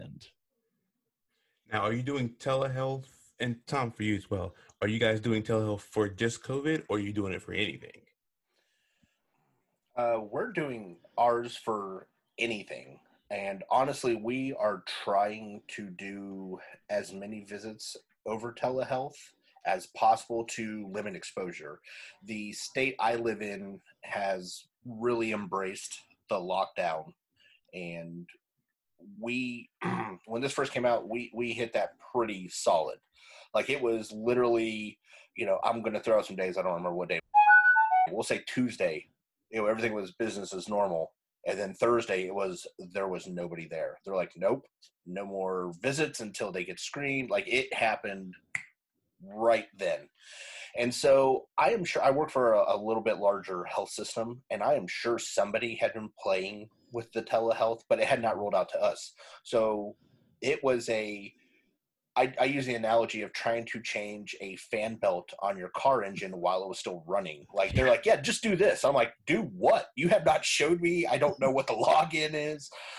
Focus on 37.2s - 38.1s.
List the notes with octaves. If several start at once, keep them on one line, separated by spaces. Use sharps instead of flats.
G#5
F#6
F#6
A5
F#5